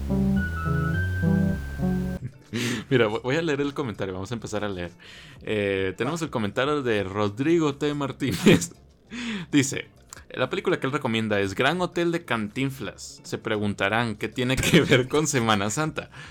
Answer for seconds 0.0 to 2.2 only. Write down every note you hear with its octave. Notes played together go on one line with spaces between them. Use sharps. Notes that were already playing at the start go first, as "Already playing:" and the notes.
Already playing: C#2
C#3 G3
E2 F#6
E6
C#3 E3
F#6
F#2 G6
E3 G3
C#2
C#3 F#3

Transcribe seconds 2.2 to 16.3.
Mira, voy a leer el comentario. Vamos a empezar a leer. Eh, tenemos el comentario de Rodrigo T. Martínez. Dice: La película que él recomienda es Gran Hotel de Cantinflas. Se preguntarán qué tiene que ver con Semana Santa.